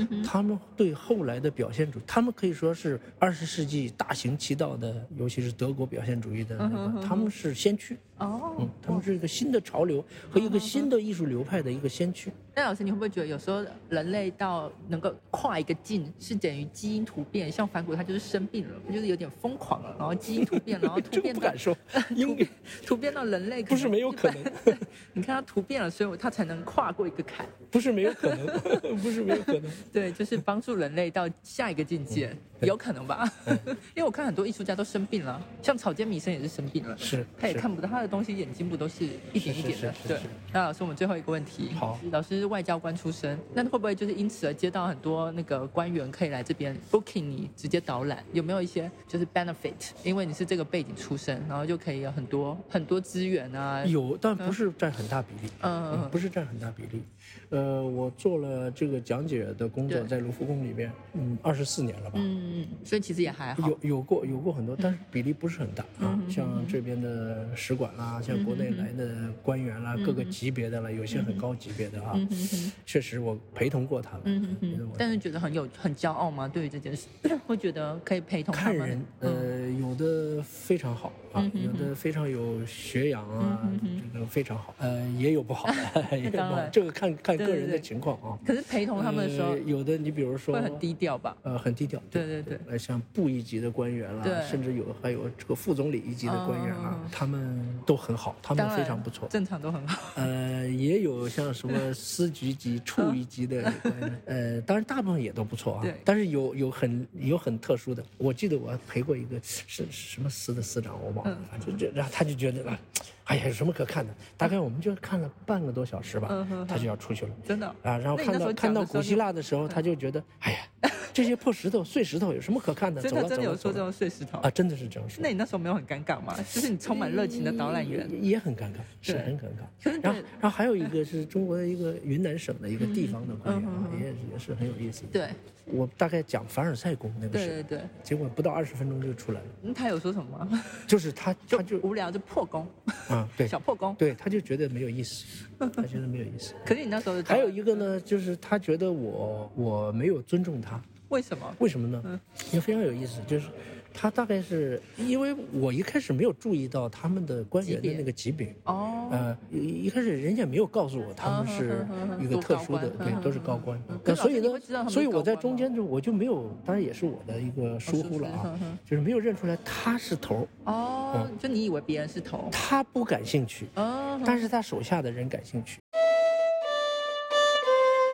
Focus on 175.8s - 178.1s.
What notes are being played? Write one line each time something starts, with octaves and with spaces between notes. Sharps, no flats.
E5
D5
D5
C5